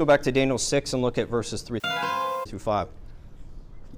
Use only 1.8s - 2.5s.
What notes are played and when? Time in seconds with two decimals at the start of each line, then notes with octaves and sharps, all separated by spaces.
1.84 F5
1.90 B4
1.96 G#5
2.02 C5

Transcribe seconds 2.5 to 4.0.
through 5.